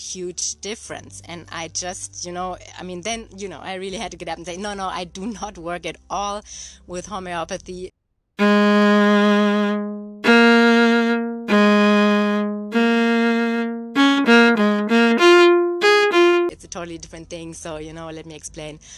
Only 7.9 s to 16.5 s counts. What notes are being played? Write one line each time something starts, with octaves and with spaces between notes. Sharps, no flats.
G#3
A#3
G#3
A#3
C#4
A#3
G#3
A#3
F4
G#4
F4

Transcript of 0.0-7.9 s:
huge difference. And I just, you know, I mean, then, you know, I really had to get up and say, no, no, I do not work at all with homeopathy.